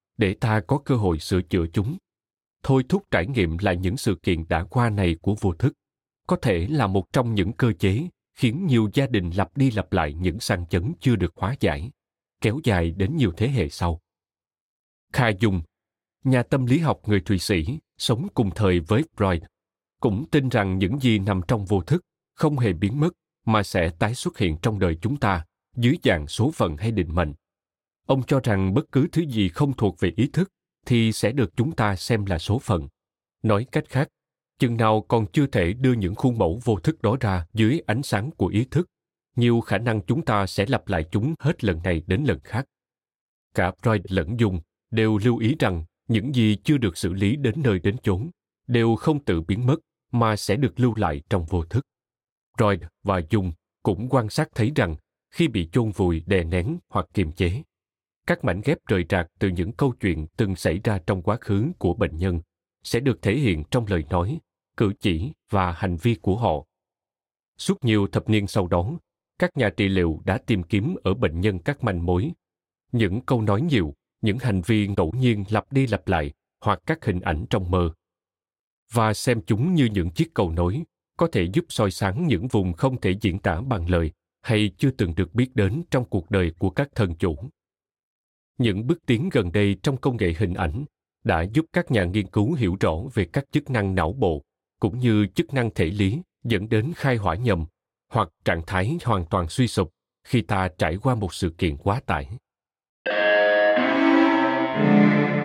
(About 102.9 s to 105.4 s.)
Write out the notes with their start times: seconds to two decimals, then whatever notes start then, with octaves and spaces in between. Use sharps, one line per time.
103.07 C5 D#5
103.78 C3 C4 C#4 E4
104.74 D3 F3 G#3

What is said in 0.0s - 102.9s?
để ta có cơ hội sửa chữa chúng. Thôi thúc trải nghiệm lại những sự kiện đã qua này của vô thức có thể là một trong những cơ chế khiến nhiều gia đình lặp đi lặp lại những sang chấn chưa được hóa giải, kéo dài đến nhiều thế hệ sau. Kha Dung, nhà tâm lý học người Thụy Sĩ, sống cùng thời với Freud, cũng tin rằng những gì nằm trong vô thức không hề biến mất, mà sẽ tái xuất hiện trong đời chúng ta, dưới dạng số phận hay định mệnh. ông cho rằng bất cứ thứ gì không thuộc về ý thức thì sẽ được chúng ta xem là số phận. Nói cách khác, chừng nào còn chưa thể đưa những khuôn mẫu vô thức đó ra dưới ánh sáng của ý thức, nhiều khả năng chúng ta sẽ lặp lại chúng hết lần này đến lần khác. Cả freud lẫn dung đều lưu ý rằng những gì chưa được xử lý đến nơi đến chốn đều không tự biến mất mà sẽ được lưu lại trong vô thức. Freud và Jung cũng quan sát thấy rằng khi bị chôn vùi, đè nén hoặc kiềm chế, các mảnh ghép rời rạc từ những câu chuyện từng xảy ra trong quá khứ của bệnh nhân sẽ được thể hiện trong lời nói, cử chỉ và hành vi của họ. Suốt nhiều thập niên sau đó, các nhà trị liệu đã tìm kiếm ở bệnh nhân các manh mối. Những câu nói nhiều, những hành vi ngẫu nhiên lặp đi lặp lại hoặc các hình ảnh trong mơ và xem chúng như những chiếc cầu nối, có thể giúp soi sáng những vùng không thể diễn tả bằng lời, hay chưa từng được biết đến trong cuộc đời của các thần chủ những bước tiến gần đây trong công nghệ hình ảnh đã giúp các nhà nghiên cứu hiểu rõ về các chức năng não bộ, cũng như chức năng thể lý, dẫn đến khai hỏa nhầm, hoặc trạng thái hoàn toàn suy sụp khi ta trải qua một sự kiện quá tải.